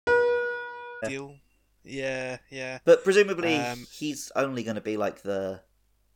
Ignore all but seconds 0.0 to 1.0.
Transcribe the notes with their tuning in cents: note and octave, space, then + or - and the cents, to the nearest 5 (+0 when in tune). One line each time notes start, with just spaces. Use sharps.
B4 -40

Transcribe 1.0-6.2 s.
of deal. Yeah, yeah. But presumably, Um, he's only going to be like the